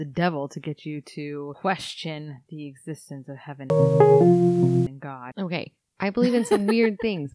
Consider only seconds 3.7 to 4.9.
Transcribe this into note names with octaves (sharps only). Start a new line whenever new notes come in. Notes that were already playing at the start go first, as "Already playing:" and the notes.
Already playing: A#2 D#3 A#4 C#5
C3
G#4
F3 F4
C3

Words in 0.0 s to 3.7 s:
devil to get you to question the existence of heaven